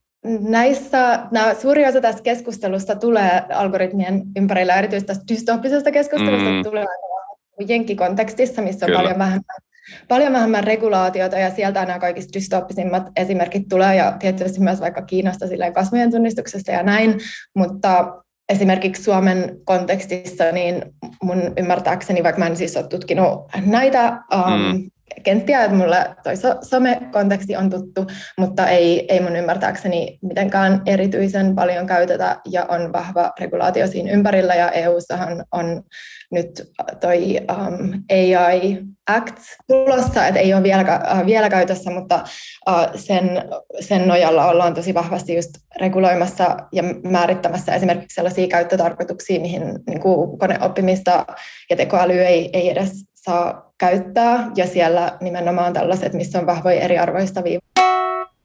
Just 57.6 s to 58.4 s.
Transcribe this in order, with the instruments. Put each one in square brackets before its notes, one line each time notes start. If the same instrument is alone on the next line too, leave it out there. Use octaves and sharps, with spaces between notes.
[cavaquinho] F#4 E5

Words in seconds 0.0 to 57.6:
Näissä, nämä, suuri osa tästä keskustelusta tulee algoritmien ympärillä, erityisesti tästä dystoppisesta keskustelusta mm. tulee jenkkikontekstissa, missä on Kyllä. paljon vähemmän paljon vähemmän regulaatiota ja sieltä nämä kaikista dystoppisimmat esimerkit tulee ja tietysti myös vaikka Kiinasta kasvojen tunnistuksesta ja näin, mutta esimerkiksi Suomen kontekstissa, niin mun ymmärtääkseni, vaikka mä en siis ole tutkinut näitä um, mm kenttiä, että mulle toi some-konteksti on tuttu, mutta ei, ei mun ymmärtääkseni mitenkään erityisen paljon käytetä ja on vahva regulaatio siinä ympärillä. Ja EU-sahan on nyt toi um, AI Act tulossa, että ei ole vielä, uh, vielä käytössä, mutta uh, sen, sen nojalla ollaan tosi vahvasti just reguloimassa ja määrittämässä esimerkiksi sellaisia käyttötarkoituksia, mihin niin kuin koneoppimista ja tekoäly ei, ei edes saa käyttää, ja siellä nimenomaan tällaiset, missä on vahvoja eriarvoistavia